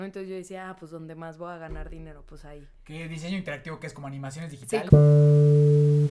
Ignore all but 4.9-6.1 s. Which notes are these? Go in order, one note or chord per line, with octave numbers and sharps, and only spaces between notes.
D3